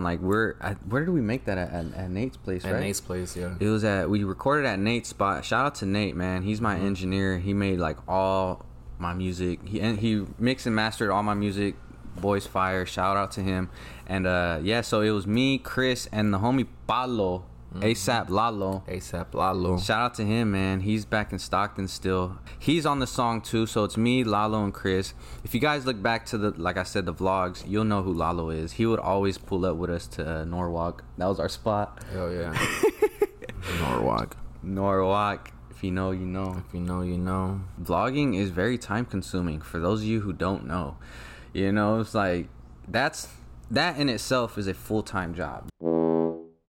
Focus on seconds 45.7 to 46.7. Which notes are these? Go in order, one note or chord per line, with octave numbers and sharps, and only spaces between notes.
E2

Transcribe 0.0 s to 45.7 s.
Like, we're. At, where did we make that at? At, at Nate's place, at right? Nate's place, yeah. It was at we recorded at Nate's spot. Shout out to Nate, man. He's my engineer. He made like all my music. He and he mixed and mastered all my music. Boys Fire. Shout out to him. And uh yeah, so it was me, Chris, and the homie Pablo, ASAP Lalo. ASAP Lalo. Shout out to him, man. He's back in Stockton still. He's on the song too, so it's me, Lalo, and Chris. If you guys look back to the, like I said, the vlogs, you'll know who Lalo is. He would always pull up with us to uh, Norwalk. That was our spot. Hell yeah. Norwalk. Norwalk. If you know, you know. If you know, you know. Vlogging is very time consuming for those of you who don't know. You know, it's like that's that in itself is a full time job.